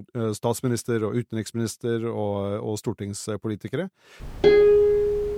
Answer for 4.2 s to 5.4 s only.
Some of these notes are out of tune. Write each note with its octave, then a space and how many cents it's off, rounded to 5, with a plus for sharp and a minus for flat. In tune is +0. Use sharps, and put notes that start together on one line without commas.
G#4 -5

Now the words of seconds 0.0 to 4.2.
statsminister og utenriksminister og, og stortingspolitikere.